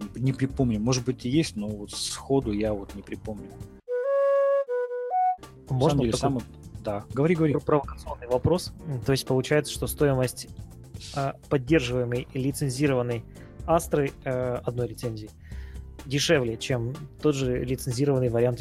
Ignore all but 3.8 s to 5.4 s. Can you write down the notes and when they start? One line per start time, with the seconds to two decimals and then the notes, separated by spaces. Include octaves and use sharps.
3.88 B4
4.04 C#5
4.68 B4
4.88 B4
5.10 F#5